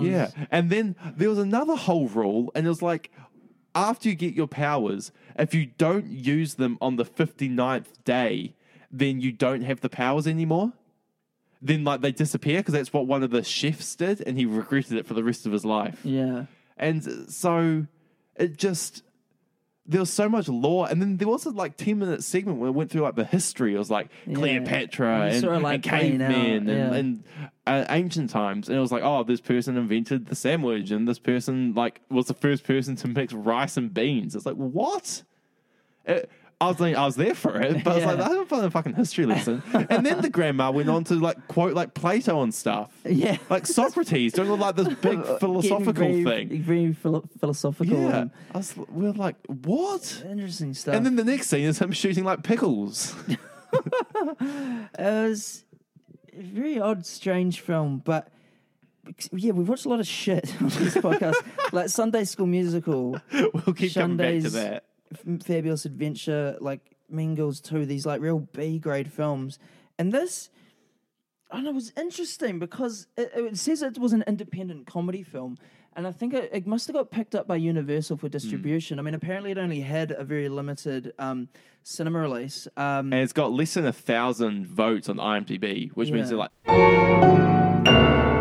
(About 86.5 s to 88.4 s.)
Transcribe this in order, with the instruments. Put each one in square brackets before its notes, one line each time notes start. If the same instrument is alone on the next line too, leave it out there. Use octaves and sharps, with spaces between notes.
[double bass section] G#1 F3 [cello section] F#4 A#4 C#5 [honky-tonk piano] A5
[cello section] D3 A#3 [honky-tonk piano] F#4
[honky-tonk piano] G1 F7 [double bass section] D2 C3 A#3 [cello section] A4